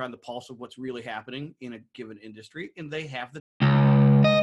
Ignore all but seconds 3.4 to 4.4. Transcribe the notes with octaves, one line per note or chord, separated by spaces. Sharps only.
C#2
D#5